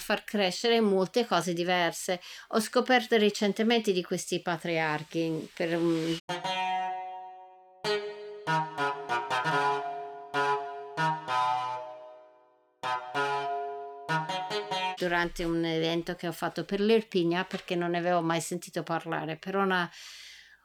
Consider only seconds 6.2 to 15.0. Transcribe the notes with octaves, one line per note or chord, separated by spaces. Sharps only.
F3
F#3
G#3
D#3
C#3
A#2
B2
D#3
C#3
C#3
D#3
B2
B2
C#3
D#3
F#3
G#3
F#3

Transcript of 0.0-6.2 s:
far crescere molte cose diverse. Ho scoperto recentemente di questi patriarchi un,